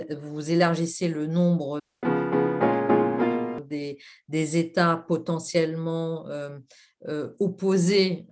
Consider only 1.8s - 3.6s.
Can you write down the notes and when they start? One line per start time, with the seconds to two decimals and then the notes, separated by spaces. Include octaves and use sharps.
2.03 C#3 F3 B3
2.32 C#3 F3 B3
2.61 A#2 G#3 C#4 F4 G#4
2.89 A#2 G#3 C#4 F4 G#4
3.18 B2 A#3 F4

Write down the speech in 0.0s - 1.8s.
vous élargissez le nombre